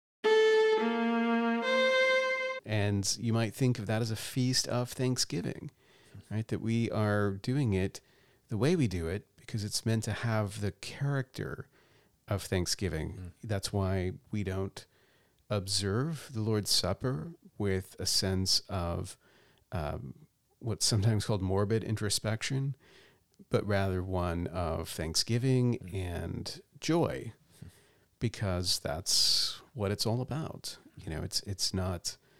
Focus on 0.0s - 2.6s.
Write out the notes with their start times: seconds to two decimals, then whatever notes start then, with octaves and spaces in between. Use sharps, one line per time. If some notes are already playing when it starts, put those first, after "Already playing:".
0.24 A4
0.81 A#3
1.65 C5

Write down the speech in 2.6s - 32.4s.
And you might think of that as a feast of thanksgiving, hmm. right? That we are doing it the way we do it because it's meant to have the character of thanksgiving. That's why we don't observe the Lord's Supper with a sense of um, what's sometimes called morbid introspection, but rather one of thanksgiving and joy. because that's what it's all about. You know, it's it's not